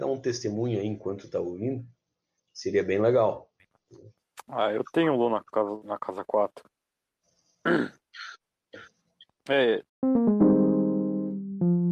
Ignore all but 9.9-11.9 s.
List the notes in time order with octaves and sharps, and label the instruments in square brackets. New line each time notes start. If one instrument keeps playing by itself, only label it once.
[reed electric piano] C4
A#3
G#3
[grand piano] D#3 G#3 C4 D#4 [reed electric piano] G3
[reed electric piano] F3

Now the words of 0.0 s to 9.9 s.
dar um testemunho aí enquanto está ouvindo. Seria bem legal. Ah, eu tenho Lua na casa, na casa 4. É,